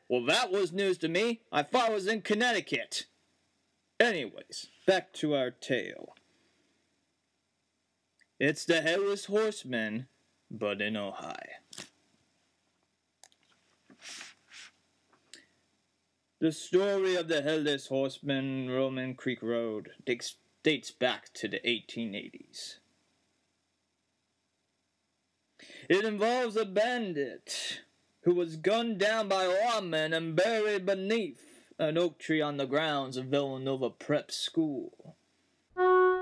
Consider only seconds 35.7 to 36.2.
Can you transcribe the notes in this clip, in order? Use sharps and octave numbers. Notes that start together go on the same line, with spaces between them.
F#4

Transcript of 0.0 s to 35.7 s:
Well, that was news to me. I thought it was in Connecticut. Anyways, back to our tale. It's the Headless Horseman, but in Ojai. The story of the Headless Horseman Roman Creek Road dates, dates back to the 1880s. It involves a bandit who was gunned down by lawmen and buried beneath an oak tree on the grounds of Villanova Prep School.